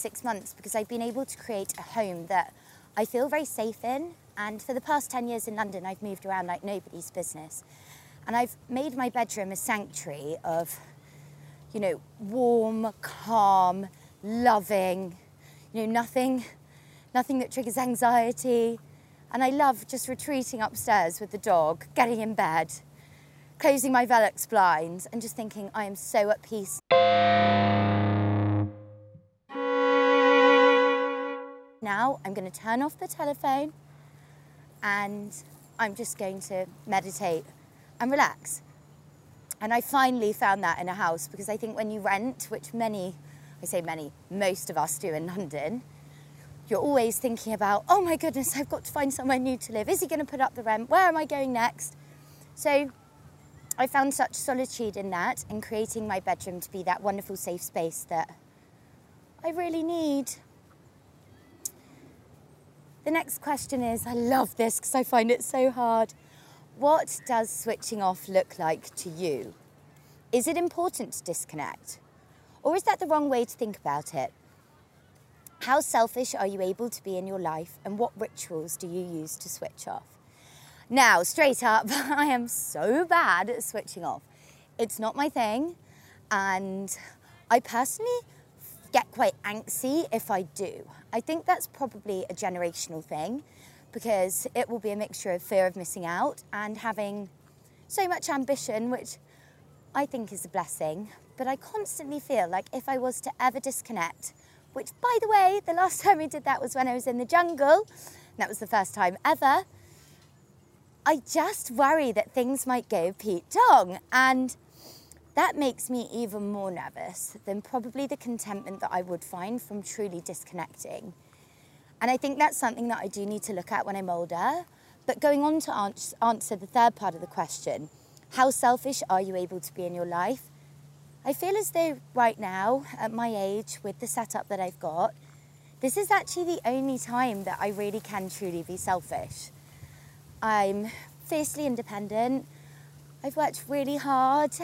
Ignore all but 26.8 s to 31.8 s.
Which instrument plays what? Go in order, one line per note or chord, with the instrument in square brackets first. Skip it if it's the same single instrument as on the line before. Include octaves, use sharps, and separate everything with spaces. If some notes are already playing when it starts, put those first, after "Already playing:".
[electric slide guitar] G#2 F5 [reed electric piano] C5
[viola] C#4 B4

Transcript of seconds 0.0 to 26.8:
six months because I've been able to create a home that I feel very safe in. And for the past 10 years in London, I've moved around like nobody's business. And I've made my bedroom a sanctuary of, you know, warm, calm, loving, you know, nothing, nothing that triggers anxiety. And I love just retreating upstairs with the dog, getting in bed, closing my Velux blinds, and just thinking, I am so at peace